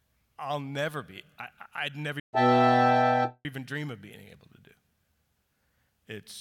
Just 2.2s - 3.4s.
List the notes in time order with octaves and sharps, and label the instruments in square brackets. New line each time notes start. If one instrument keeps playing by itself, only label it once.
[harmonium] B2 E5 G5 A5